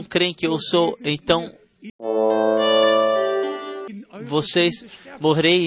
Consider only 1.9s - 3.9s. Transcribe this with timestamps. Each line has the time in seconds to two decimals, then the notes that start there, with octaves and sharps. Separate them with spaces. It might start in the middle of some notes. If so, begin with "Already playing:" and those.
2.02 A2 A4
2.30 C5
2.59 D5
3.15 G4
3.43 D4